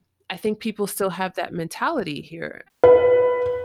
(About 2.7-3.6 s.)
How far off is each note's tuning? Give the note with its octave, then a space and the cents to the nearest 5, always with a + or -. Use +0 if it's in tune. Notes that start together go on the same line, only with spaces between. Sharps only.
B4 +5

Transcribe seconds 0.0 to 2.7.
I think people still have that mentality here.